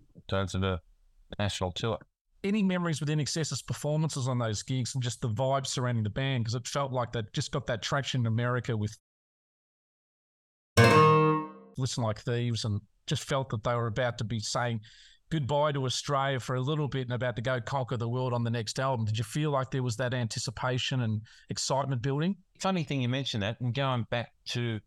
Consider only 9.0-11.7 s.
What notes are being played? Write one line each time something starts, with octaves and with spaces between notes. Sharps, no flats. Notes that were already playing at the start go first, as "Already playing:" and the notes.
A#2
C4
D#3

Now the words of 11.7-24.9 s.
Listen Like Thieves and just felt that they were about to be saying goodbye to Australia for a little bit and about to go conquer the world on the next album. Did you feel like there was that anticipation and excitement building? funny thing you mentioned that and going back to